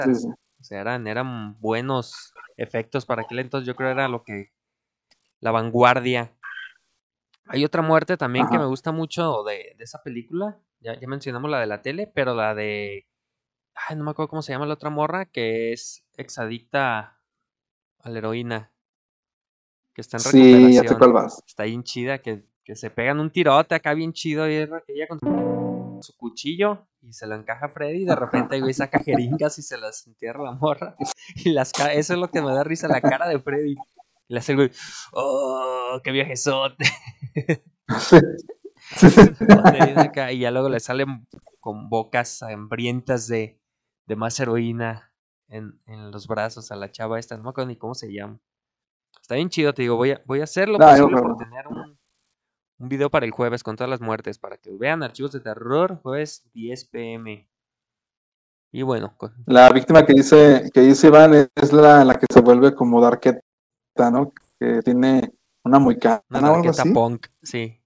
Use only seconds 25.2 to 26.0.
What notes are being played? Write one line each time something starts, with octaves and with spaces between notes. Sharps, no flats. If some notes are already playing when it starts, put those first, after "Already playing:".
B2 F#3 A#3 B3 D4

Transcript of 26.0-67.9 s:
su cuchillo y se lo encaja a Freddy y de repente güey saca jeringas y se las entierra la morra. Y las eso es lo que me da risa, la cara de Freddy. Y le hace el güey, ¡oh, qué viajezote! y ya luego le salen con bocas hambrientas de, de más heroína en, en, los brazos a la chava esta, no me acuerdo ni cómo se llama. Está bien chido, te digo, voy a, voy a hacerlo por tener un, un, video para el jueves con todas las muertes, para que vean archivos de terror, jueves 10 pm. Y bueno. La víctima que dice, que dice Iván es la, la que se vuelve como Darketa, ¿no? Que tiene una muy Una Darketa punk, sí.